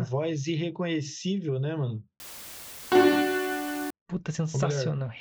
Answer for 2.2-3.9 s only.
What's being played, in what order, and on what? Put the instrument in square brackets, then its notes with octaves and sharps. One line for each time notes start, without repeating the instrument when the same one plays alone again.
[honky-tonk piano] D4 F#4